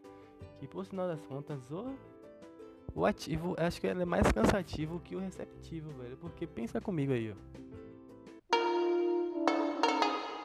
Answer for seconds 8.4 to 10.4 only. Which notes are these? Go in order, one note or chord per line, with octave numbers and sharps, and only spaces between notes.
D#4 F4 A#4
D4 E4
A4
C#4 D#4
A#4
A4
G#4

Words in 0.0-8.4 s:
Que por sinal das contas, o, o ativo, acho que ele é mais cansativo que o receptivo, velho. Porque pensa comigo aí, ó.